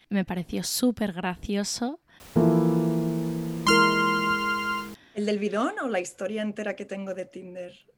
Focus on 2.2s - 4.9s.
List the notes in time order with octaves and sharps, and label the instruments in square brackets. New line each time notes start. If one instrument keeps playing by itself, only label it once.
[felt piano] E3 F3 A#3 [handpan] E4 A4
[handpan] G#3 E4 A#4 [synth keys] C6 F6